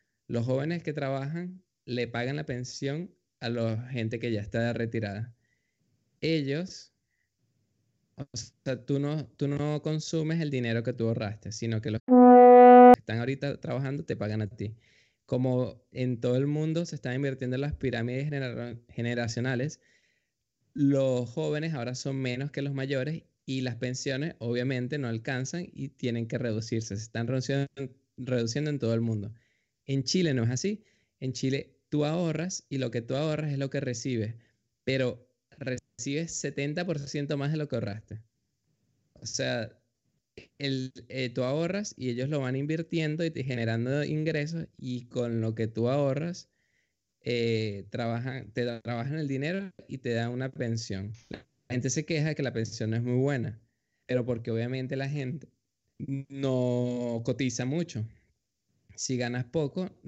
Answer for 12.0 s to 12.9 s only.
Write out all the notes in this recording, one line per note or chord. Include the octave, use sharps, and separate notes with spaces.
B3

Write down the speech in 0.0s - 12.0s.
Los jóvenes que trabajan le pagan la pensión a la gente que ya está retirada. Ellos, o sea, tú no, tú no consumes el dinero que tú ahorraste, sino que los